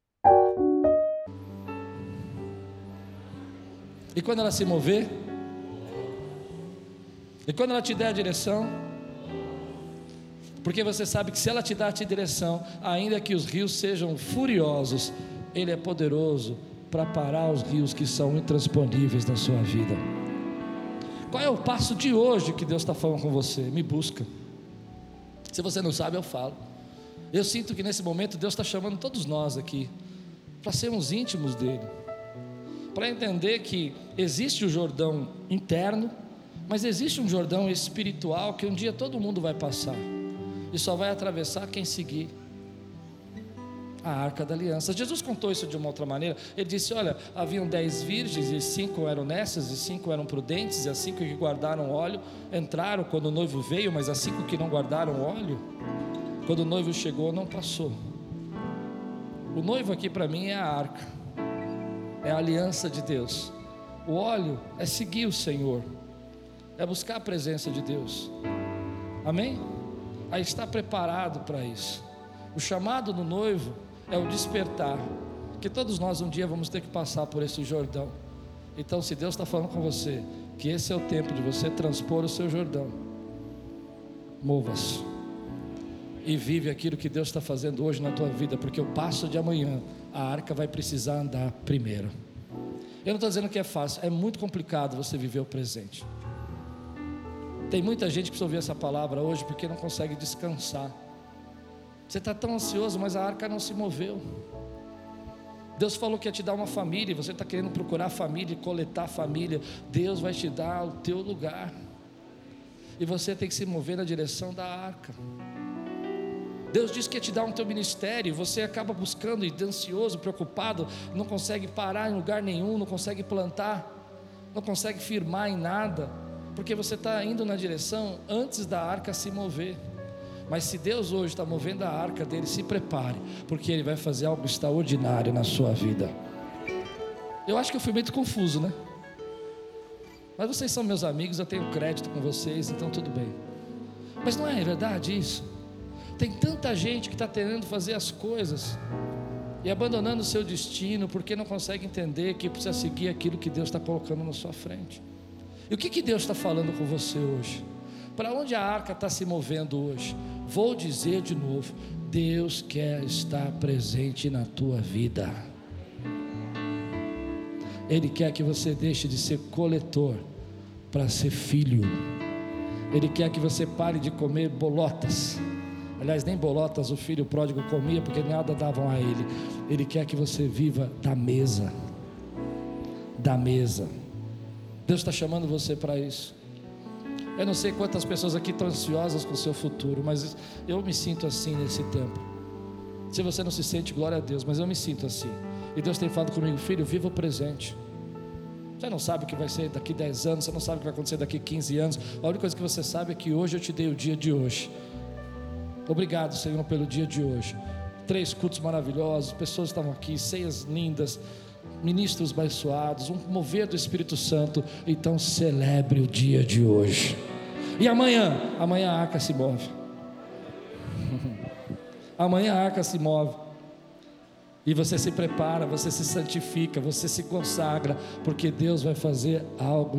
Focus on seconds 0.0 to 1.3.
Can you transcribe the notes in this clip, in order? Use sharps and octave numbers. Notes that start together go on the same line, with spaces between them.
F#4 A#4 D5 G5 G#5
D4 F#4
D#5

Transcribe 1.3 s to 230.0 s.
E quando ela se mover, e quando ela te der a direção, porque você sabe que se ela te dar a direção, ainda que os rios sejam furiosos, Ele é poderoso para parar os rios que são intransponíveis na sua vida. Qual é o passo de hoje que Deus está falando com você? Me busca. Se você não sabe, eu falo. Eu sinto que nesse momento Deus está chamando todos nós aqui para sermos íntimos dEle para entender que existe o Jordão interno, mas existe um Jordão espiritual que um dia todo mundo vai passar e só vai atravessar quem seguir a arca da aliança. Jesus contou isso de uma outra maneira. Ele disse: Olha, haviam dez virgens, e cinco eram nessas, e cinco eram prudentes, e as cinco que guardaram óleo entraram quando o noivo veio, mas as cinco que não guardaram óleo, quando o noivo chegou, não passou. O noivo aqui para mim é a arca é a aliança de Deus. O óleo é seguir o Senhor, é buscar a presença de Deus. Amém? Aí está preparado para isso. O chamado do noivo é o despertar, que todos nós um dia vamos ter que passar por esse Jordão. Então, se Deus está falando com você, que esse é o tempo de você transpor o seu Jordão, mova-se e vive aquilo que Deus está fazendo hoje na tua vida, porque o passo de amanhã, a arca vai precisar andar primeiro. Eu não estou dizendo que é fácil, é muito complicado você viver o presente. Tem muita gente que precisa ouvir essa palavra hoje porque não consegue descansar. Você está tão ansioso, mas a arca não se moveu. Deus falou que ia te dar uma família, e você está querendo procurar família, coletar família. Deus vai te dar o teu lugar. E você tem que se mover na direção da arca. Deus diz que ia te dar um teu ministério, você acaba buscando e ansioso, preocupado, não consegue parar em lugar nenhum, não consegue plantar, não consegue firmar em nada, porque você está indo na direção antes da arca se mover. Mas se Deus hoje está movendo a arca dele, se prepare, porque Ele vai fazer algo extraordinário na sua vida. Eu acho que eu fui muito confuso, né? Mas vocês são meus amigos, eu tenho crédito com vocês, então tudo bem. Mas não é verdade isso? Tem tanta gente que está tentando fazer as coisas e abandonando o seu destino porque não consegue entender que precisa seguir aquilo que Deus está colocando na sua frente. E o que, que Deus está falando com você hoje? Para onde a arca está se movendo hoje? Vou dizer de novo: Deus quer estar presente na tua vida. Ele quer que você deixe de ser coletor para ser filho. Ele quer que você pare de comer bolotas Aliás, nem bolotas o filho pródigo comia, porque nada davam a ele. Ele quer que você viva da mesa. Da mesa. Deus está chamando você para isso. Eu não sei quantas pessoas aqui estão ansiosas com o seu futuro, mas eu me sinto assim nesse tempo. Se você não se sente, glória a Deus, mas eu me sinto assim. E Deus tem falado comigo, filho, viva o presente. Você não sabe o que vai ser daqui 10 anos, você não sabe o que vai acontecer daqui 15 anos. A única coisa que você sabe é que hoje eu te dei o dia de hoje. Obrigado, Senhor, pelo dia de hoje. Três cultos maravilhosos, pessoas estavam aqui, ceias lindas, ministros abençoados, um mover do Espírito Santo. Então celebre o dia de hoje. E amanhã? Amanhã a arca se move. amanhã a arca se move. E você se prepara, você se santifica, você se consagra, porque Deus vai fazer algo